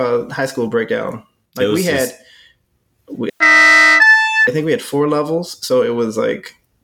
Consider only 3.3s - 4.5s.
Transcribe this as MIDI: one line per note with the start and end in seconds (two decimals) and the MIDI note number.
3.41 3.96 63
3.41 3.96 76
4.00 4.43 81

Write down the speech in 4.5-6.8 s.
I think we had four levels, so it was like